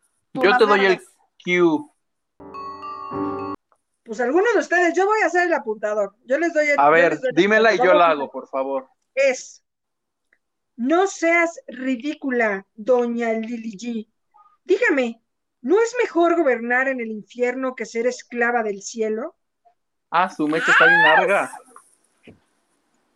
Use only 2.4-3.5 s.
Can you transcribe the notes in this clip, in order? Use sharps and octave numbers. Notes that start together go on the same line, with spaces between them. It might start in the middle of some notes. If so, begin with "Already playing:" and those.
Already playing: F2 D3 G3 C#4
C#6
D6
G2 D3 G3 C#4
C#6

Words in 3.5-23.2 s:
Pues alguno de ustedes, yo voy a ser el apuntador. Yo les doy el. A ver, el dímela y yo la hago, por favor. Es. No seas ridícula, doña Lili G. Dígame, ¿no es mejor gobernar en el infierno que ser esclava del cielo? Ah, su mecha está bien larga.